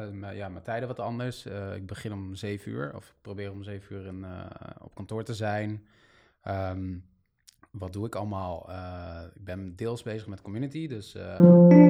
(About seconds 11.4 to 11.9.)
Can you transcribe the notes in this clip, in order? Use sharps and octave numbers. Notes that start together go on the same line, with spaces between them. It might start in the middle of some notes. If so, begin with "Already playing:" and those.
Already playing: F3
D4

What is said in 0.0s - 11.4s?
ja, mijn tijden wat anders. ik begin om zeven uur, of ik probeer om zeven uur in, op kantoor te zijn. Um, wat doe ik allemaal? ik ben deels bezig met community, dus